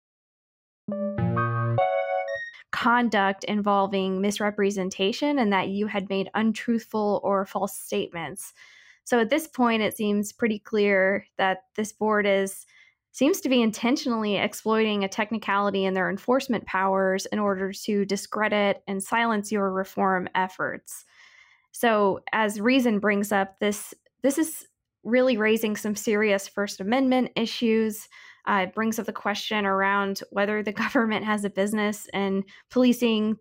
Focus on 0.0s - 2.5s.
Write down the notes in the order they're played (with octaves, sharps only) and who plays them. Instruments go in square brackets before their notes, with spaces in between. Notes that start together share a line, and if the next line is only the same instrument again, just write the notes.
[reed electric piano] G#3 D5
[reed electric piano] G2 F3 [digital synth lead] A#2
[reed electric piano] C#6 D#6 G6
[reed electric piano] C#5 E5 [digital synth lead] F#5
[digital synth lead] A#6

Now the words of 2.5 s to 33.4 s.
conduct involving misrepresentation and that you had made untruthful or false statements. So at this point, it seems pretty clear that this board is seems to be intentionally exploiting a technicality in their enforcement powers in order to discredit and silence your reform efforts. So as reason brings up this this is really raising some serious First Amendment issues. Uh, it brings up the question around whether the government has a business in policing